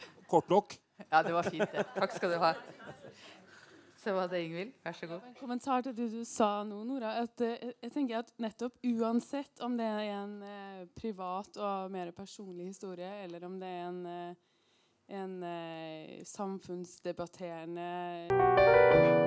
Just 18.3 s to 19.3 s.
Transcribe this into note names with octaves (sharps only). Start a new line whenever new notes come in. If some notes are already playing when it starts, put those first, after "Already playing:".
Already playing: B2 F#3 B3 G4
F#4
D5
A#4
B4
C#3 E3 B3 D5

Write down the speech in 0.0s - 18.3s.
Kort nok. Ja, det var fint. det. Takk skal du ha. Så var det Ingvild. Vær så god. En kommentar til det du sa nå, Nora. At, eh, jeg tenker at nettopp Uansett om det er en eh, privat og mer personlig historie, eller om det er en, eh, en eh, samfunnsdebatterende